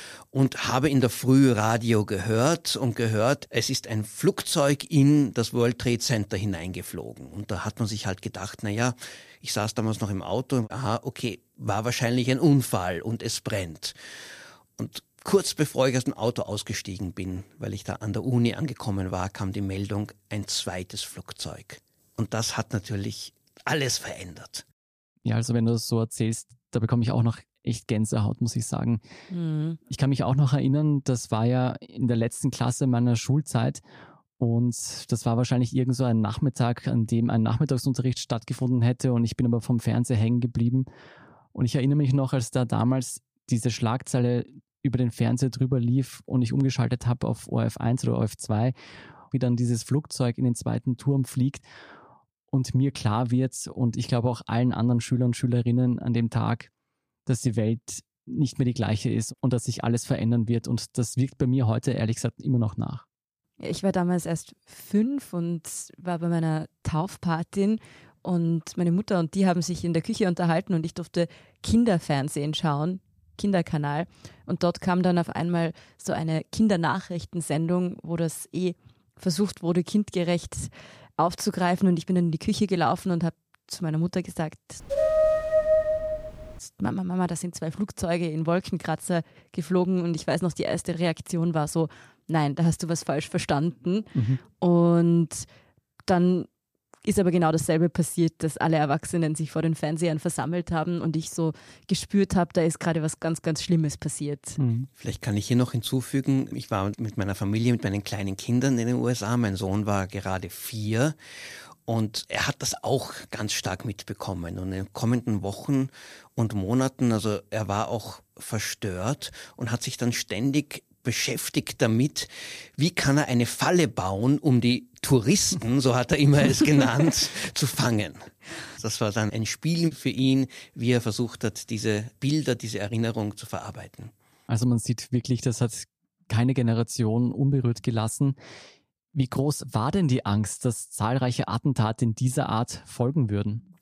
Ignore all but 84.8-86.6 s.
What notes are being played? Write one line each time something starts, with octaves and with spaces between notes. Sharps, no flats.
C#5
D#5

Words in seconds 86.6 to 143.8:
Mama, Mama, da sind zwei Flugzeuge in Wolkenkratzer geflogen und ich weiß noch, die erste Reaktion war so, nein, da hast du was falsch verstanden. Mhm. Und dann ist aber genau dasselbe passiert, dass alle Erwachsenen sich vor den Fernsehern versammelt haben und ich so gespürt habe, da ist gerade was ganz, ganz Schlimmes passiert. Mhm. Vielleicht kann ich hier noch hinzufügen, ich war mit meiner Familie, mit meinen kleinen Kindern in den USA, mein Sohn war gerade vier und er hat das auch ganz stark mitbekommen. Und in den kommenden Wochen und Monaten, also er war auch verstört und hat sich dann ständig beschäftigt damit, wie kann er eine Falle bauen, um die Touristen, so hat er immer es genannt, zu fangen. Das war dann ein Spiel für ihn, wie er versucht hat, diese Bilder, diese Erinnerung zu verarbeiten. Also man sieht wirklich, das hat keine Generation unberührt gelassen. Wie groß war denn die Angst, dass zahlreiche Attentate in dieser Art folgen würden?